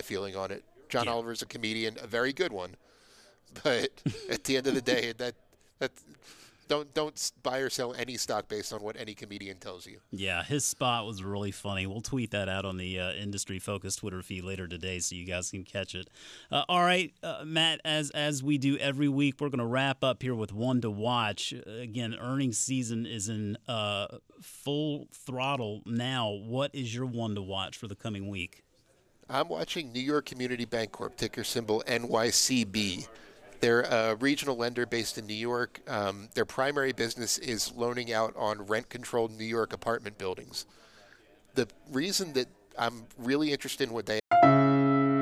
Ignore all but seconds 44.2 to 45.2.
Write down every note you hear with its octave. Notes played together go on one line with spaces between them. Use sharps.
F5
C#3 E5